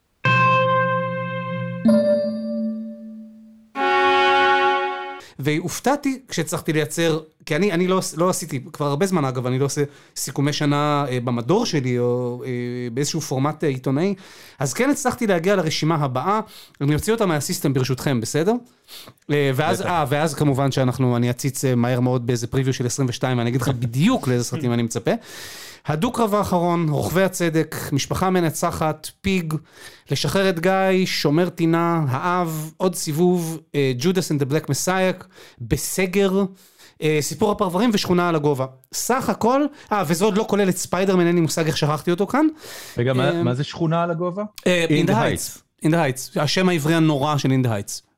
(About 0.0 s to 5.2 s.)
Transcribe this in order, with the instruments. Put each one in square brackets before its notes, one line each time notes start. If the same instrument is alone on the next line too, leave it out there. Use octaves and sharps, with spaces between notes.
[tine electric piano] B2 F3 [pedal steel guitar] C5
[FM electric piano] A3 D5
[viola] C#4 F#4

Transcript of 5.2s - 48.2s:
והופתעתי כשהצלחתי לייצר, כי אני, אני לא, לא עשיתי, כבר הרבה זמן אגב, אני לא עושה סיכומי שנה אה, במדור שלי, או אה, באיזשהו פורמט אה, עיתונאי, אז כן הצלחתי להגיע לרשימה הבאה, אני אוציא אותה מהסיסטם ברשותכם, בסדר? אה, ואז, אה, ואז כמובן שאנחנו, אני אציץ אה, מהר מאוד באיזה פריוויו של 22, ואני אגיד לך בדיוק לאיזה סרטים אני מצפה. הדו-קרב האחרון, רוכבי הצדק, משפחה מנצחת, פיג, לשחרר את גיא, שומר טינה, האב, עוד סיבוב, Judas and the Black Messiah, בסדר. אה, סיפור הפרברים ושכונה על הגובה. סך הכל, אה, וזה עוד לא כולל את ספיידרמן, אין לי מושג איך שכחתי אותו כאן. רגע, מה- אה, מה זה שכונה על הגובה? In the the Heights. In the Heights, השם העברי הנורא של In the Heights.